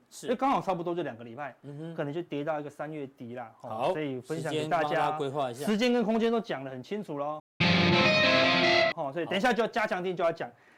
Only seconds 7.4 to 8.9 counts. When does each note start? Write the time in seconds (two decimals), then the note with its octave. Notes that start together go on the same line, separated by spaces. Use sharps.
7.61 G2 F3
7.92 C#2 C4
8.05 D#5
8.23 C4 E4
8.43 F3
8.63 E5 F5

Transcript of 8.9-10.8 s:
哈，所以等一下就要加强定就要讲。